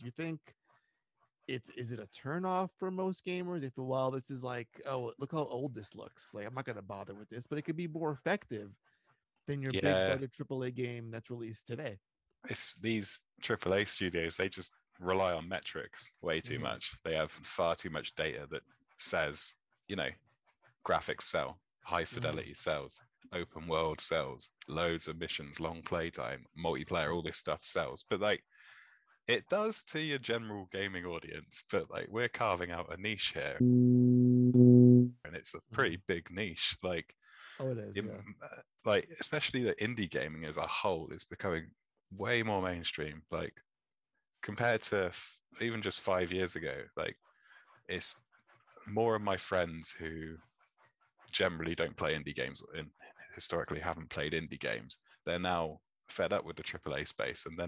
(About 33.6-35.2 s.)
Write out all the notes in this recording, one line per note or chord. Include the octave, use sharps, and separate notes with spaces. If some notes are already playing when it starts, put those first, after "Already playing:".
Already playing: B2
B2